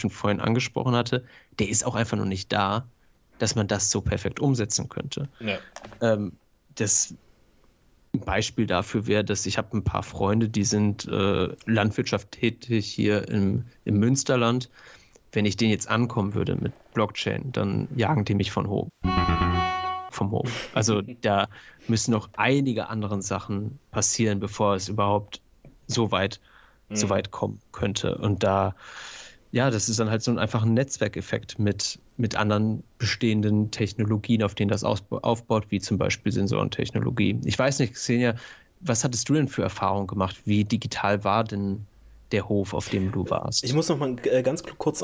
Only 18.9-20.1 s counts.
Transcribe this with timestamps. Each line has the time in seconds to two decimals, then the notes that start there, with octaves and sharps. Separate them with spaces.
19.04 F#2 F#4
19.17 F2
19.28 E2
19.41 F2
19.52 F#4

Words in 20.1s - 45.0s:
vom Hof. Also da müssen noch einige andere Sachen passieren, bevor es überhaupt so weit, mhm. so weit kommen könnte. Und da, ja, das ist dann halt so ein einfach ein Netzwerkeffekt mit, mit anderen bestehenden Technologien, auf denen das aufbaut, wie zum Beispiel Sensorentechnologie. Ich weiß nicht, Xenia, was hattest du denn für Erfahrungen gemacht? Wie digital war denn der Hof, auf dem du warst? Ich muss noch mal einen äh, ganz kurz